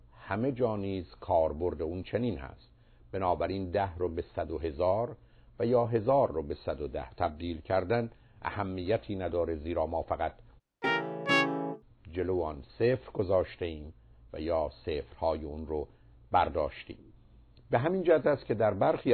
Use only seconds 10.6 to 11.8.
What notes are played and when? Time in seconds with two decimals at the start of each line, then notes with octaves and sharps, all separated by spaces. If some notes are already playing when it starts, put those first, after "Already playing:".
10.84 C#3 E3 A3 C#4 G4 A#4
11.28 C#3 E3 A3 C#4 G4 C#5